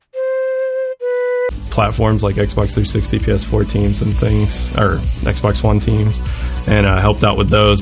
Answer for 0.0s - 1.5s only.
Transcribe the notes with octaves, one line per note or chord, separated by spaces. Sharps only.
C5
B4